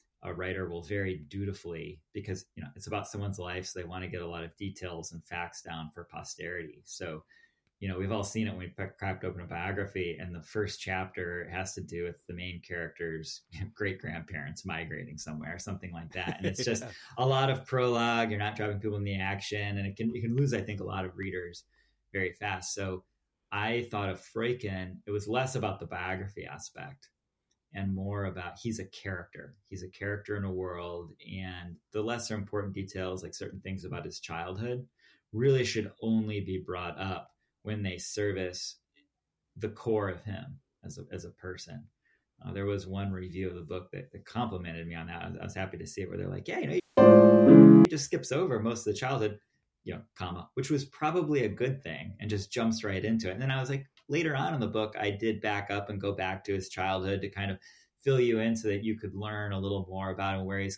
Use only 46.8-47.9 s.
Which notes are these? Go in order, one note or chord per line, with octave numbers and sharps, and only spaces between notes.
A2 F3 G#3 C5 D5
C#3 E3 G#3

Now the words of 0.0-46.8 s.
a writer will very dutifully because you know it's about someone's life so they want to get a lot of details and facts down for posterity so you know we've all seen it when we cracked open a biography and the first chapter has to do with the main character's great grandparents migrating somewhere or something like that and it's just yeah. a lot of prologue you're not driving people in the action and it can you can lose i think a lot of readers very fast so i thought of Freuchen it was less about the biography aspect and more about he's a character. He's a character in a world, and the lesser important details, like certain things about his childhood, really should only be brought up when they service the core of him as a, as a person. Uh, there was one review of the book that, that complimented me on that. I was, I was, happy to see it where they're like, yeah, you know, he